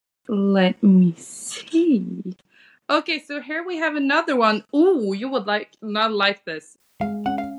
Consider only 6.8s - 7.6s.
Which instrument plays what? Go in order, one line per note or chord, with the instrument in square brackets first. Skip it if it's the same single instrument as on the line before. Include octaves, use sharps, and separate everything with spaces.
[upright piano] G#3 [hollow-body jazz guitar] F5
[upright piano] C#4 [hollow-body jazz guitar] F#5
[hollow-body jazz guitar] F5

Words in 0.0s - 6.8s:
let me see. Okay, so here we have another one. Ooh, you would like not like this.